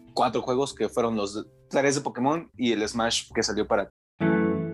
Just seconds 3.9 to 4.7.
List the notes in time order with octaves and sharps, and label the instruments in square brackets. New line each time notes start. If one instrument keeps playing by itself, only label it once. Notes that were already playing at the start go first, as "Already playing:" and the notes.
[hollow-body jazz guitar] F#2 E3 A3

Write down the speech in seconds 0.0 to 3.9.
cuatro juegos que fueron los de- tres de Pokémon y el Smash que salió para